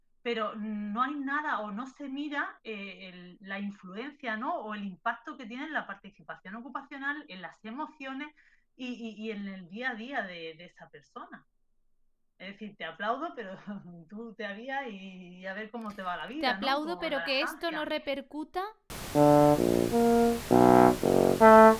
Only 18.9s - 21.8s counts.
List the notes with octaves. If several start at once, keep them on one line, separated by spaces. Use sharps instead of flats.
D3
A#1
A#3
B1
F#1
A3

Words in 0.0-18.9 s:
pero no hay nada o no se mira eh, la influencia, ¿no? O el impacto que tiene la participación ocupacional, en las emociones, y, en el día a día de, esa persona. Es decir, te aplaudo, pero tú te habías y, a ver cómo te va la vida. Te aplaudo, pero que esto no repercuta